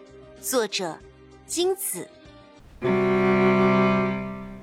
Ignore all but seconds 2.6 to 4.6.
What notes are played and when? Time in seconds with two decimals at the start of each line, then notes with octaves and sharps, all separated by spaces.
2.82 C3 G3 F#4